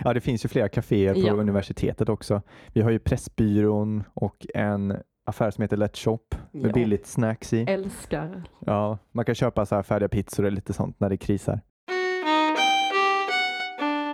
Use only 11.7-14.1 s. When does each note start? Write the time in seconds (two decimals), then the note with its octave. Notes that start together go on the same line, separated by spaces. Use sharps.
11.88 F#4
12.24 D#4
12.56 G5
12.92 G4
13.30 F#5
13.78 D4